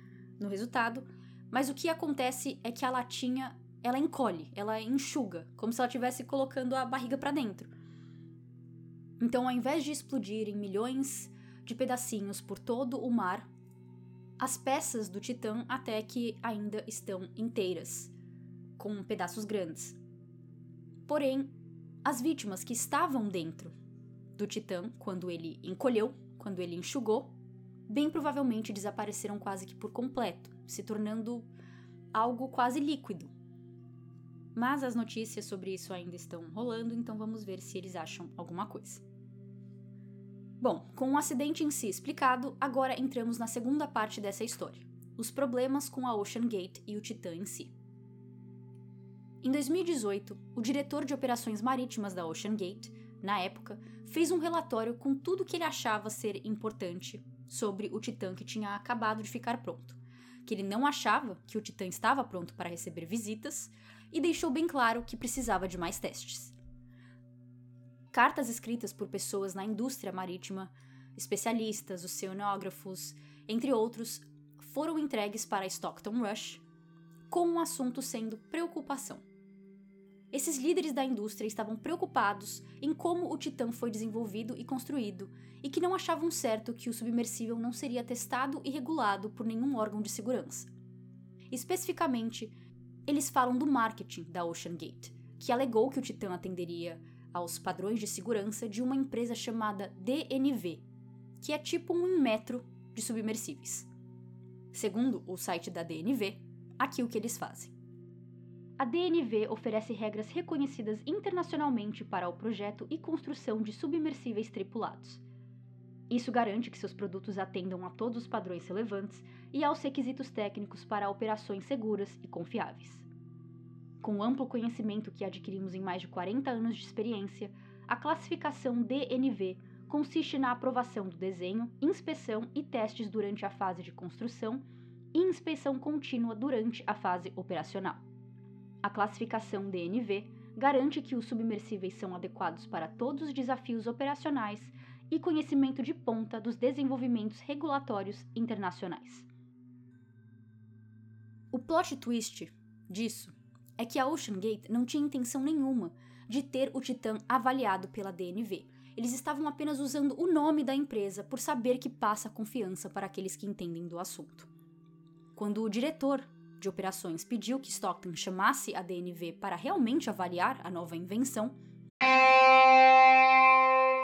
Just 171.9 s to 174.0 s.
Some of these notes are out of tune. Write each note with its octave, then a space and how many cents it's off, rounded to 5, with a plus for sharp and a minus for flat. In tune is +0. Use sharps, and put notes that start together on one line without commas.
C4 +0